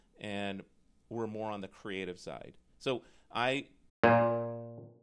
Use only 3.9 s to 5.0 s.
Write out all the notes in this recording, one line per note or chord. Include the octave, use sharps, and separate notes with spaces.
A#2